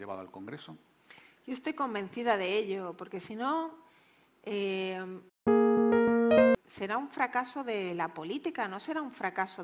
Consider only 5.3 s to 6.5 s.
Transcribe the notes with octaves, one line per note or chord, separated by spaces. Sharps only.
A#3 G#4
A#3
A#4
A#3
D#5
A#3 C5